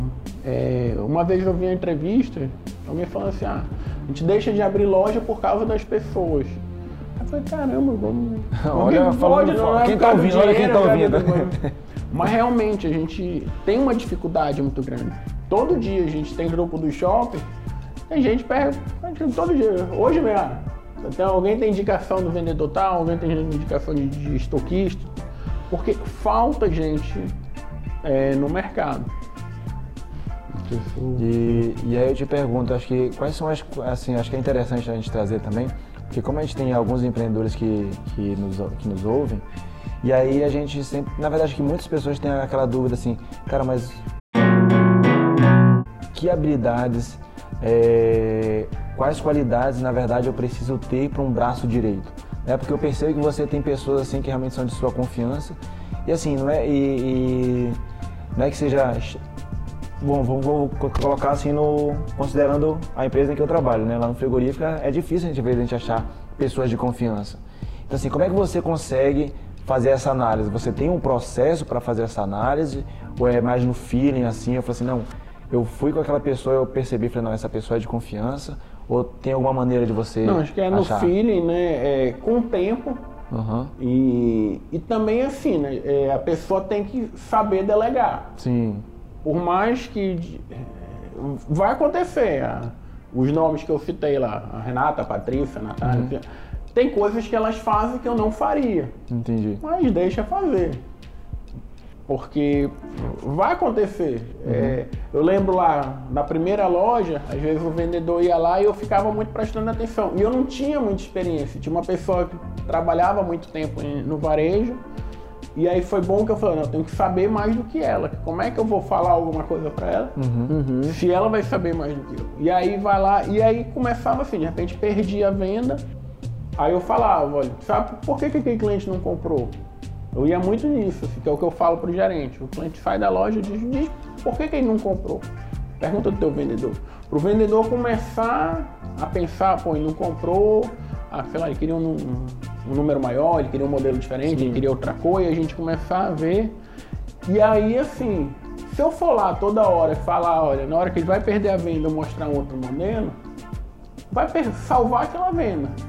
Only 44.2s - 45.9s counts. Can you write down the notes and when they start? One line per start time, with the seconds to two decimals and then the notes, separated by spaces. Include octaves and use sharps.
44.35 A#2 F#3 A#3
44.70 A#2 F#3
45.03 C#3 E3 B3
45.37 B2
45.43 F#3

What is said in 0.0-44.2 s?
É, uma vez eu vi uma entrevista, alguém falando assim, ah, a gente deixa de abrir loja por causa das pessoas. Aí eu falei, caramba, vamos. Olha, falando- não é quem tá do ouvindo, olha quem tá dinheiro, ouvindo. cara, Mas realmente a gente tem uma dificuldade muito grande. Todo dia a gente tem grupo do shopping, tem gente perto, todo dia. Hoje mesmo, tem, alguém tem indicação do vendedor tal, alguém tem indicação de, de estoquista, porque falta gente é, no mercado. E, e aí eu te pergunto, acho que quais são as, assim, acho que é interessante a gente trazer também, porque como a gente tem alguns empreendedores que, que, nos, que nos ouvem, e aí a gente sempre, na verdade que muitas pessoas têm aquela dúvida assim, cara, mas